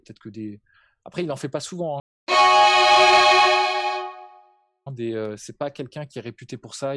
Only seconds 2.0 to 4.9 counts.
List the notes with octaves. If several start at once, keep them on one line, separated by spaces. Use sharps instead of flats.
F#4 D#5 G#5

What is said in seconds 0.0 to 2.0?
Peut-être que des. Après, il en fait pas souvent.